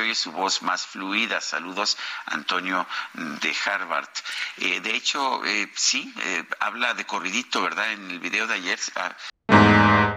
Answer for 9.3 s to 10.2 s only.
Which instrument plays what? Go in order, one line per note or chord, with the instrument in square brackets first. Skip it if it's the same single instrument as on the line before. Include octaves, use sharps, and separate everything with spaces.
[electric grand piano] E2 G#2 G3 A3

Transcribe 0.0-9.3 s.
oye su voz más fluida. Saludos, Antonio de Harvard. Eh, de hecho, eh, sí, eh, habla de corridito, ¿verdad? En el video de ayer ah,